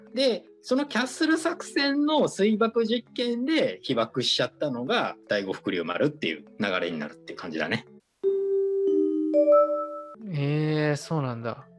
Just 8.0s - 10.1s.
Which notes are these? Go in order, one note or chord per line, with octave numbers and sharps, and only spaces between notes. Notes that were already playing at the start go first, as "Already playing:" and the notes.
G4
D#4
D5
E6